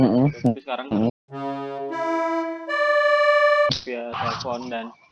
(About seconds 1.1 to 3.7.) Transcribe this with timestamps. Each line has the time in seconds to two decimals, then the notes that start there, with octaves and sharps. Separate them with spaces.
1.31 C#3
1.91 E4
2.69 D5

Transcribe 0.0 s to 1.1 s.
Mm-mm. gitu. Tapi sekarang Mm.